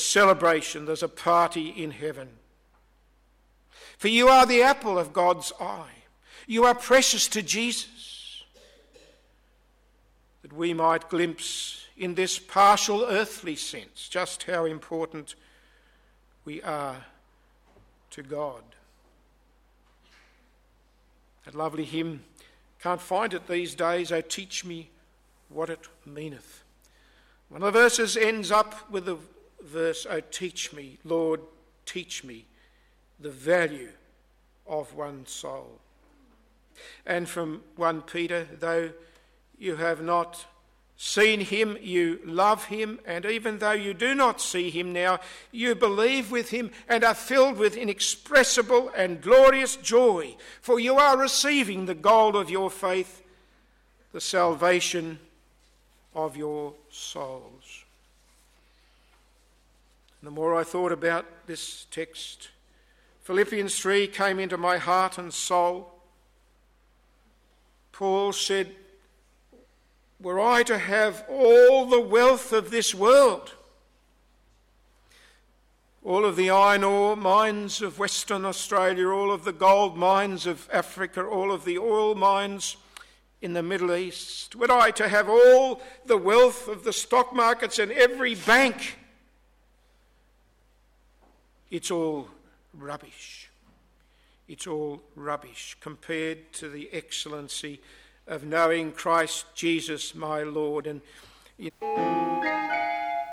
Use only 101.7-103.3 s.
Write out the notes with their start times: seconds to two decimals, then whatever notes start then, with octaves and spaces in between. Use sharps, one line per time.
101.82 A3 G#5
101.95 E3 F3 C4
102.42 D#4 G#6 A#6 C7
102.70 F5 F#6 C#7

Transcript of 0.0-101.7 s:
celebration, there's a party in heaven. For you are the apple of God's eye. You are precious to Jesus. That we might glimpse in this partial earthly sense just how important we are to God. That lovely hymn, can't find it these days, oh teach me what it meaneth. One of the verses ends up with the verse, oh teach me, Lord, teach me the value of one soul. And from 1 Peter, though you have not seen him, you love him, and even though you do not see him now, you believe with him and are filled with inexpressible and glorious joy, for you are receiving the gold of your faith, the salvation of your souls. The more I thought about this text, Philippians 3 came into my heart and soul. Paul said, were I to have all the wealth of this world, all of the iron ore mines of Western Australia, all of the gold mines of Africa, all of the oil mines in the Middle East, were I to have all the wealth of the stock markets and every bank, it's all rubbish. It's all rubbish compared to the excellency of knowing Christ Jesus my Lord. And you